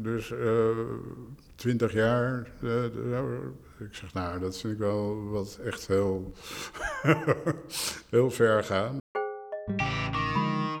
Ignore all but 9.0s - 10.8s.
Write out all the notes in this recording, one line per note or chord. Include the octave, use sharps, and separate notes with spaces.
G#4 C5 G5
D#5
G#2 G3
A1 C#3 E3 G4 G5
D#3 D6
D3 F3 G#3 B5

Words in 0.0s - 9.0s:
Dus twintig jaar, ik zeg, nou, dat vind ik wel wat echt heel, heel ver gaan.